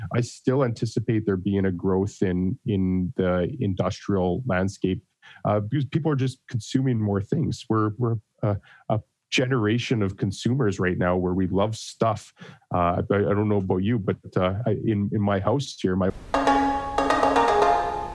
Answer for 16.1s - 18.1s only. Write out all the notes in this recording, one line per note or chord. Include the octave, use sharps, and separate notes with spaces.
C#4 C#5
C#4 C#5
C#4 C#5
D#4 D#5
C#4 C#5
A#3 A#4
G#3 G#4
F3 F4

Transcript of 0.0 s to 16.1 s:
I still anticipate there being a growth in in the industrial landscape uh, because people are just consuming more things. We're we're a generation of consumers right now where we love stuff. Uh, I, I, don't know about you, but uh, in in my house here, my